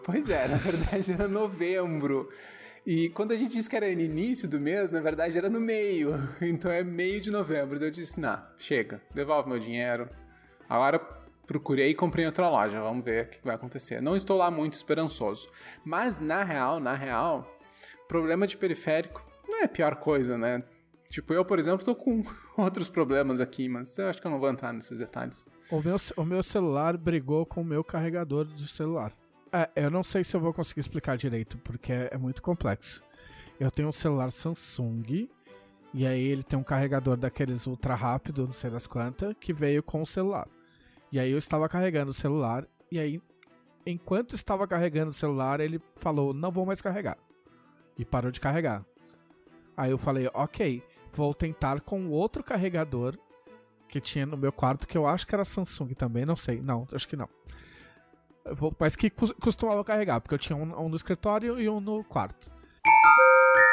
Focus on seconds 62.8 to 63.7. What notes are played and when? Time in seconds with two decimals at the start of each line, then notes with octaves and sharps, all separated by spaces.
62.85 A5 A#5 C#7 D7
63.04 A#5 D#6 F6
63.18 C5
63.55 F#6 A6 A#6